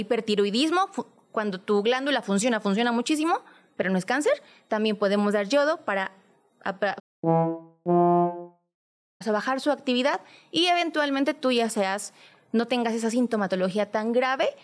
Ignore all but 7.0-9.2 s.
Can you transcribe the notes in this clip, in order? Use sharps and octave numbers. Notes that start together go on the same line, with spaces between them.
E3
F3